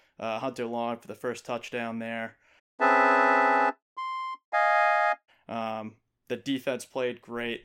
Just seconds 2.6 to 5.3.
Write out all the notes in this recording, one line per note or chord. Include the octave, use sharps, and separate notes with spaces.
C4 C#4 G#4 B4 E5 A5
C6
D#5 F5 G#5